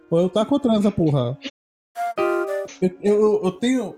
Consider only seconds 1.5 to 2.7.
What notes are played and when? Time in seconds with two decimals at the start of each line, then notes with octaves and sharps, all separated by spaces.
1.97 F5
2.18 F4 G4 D#5
2.47 D5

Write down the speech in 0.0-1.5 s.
Ou eu taco ou transa, porra.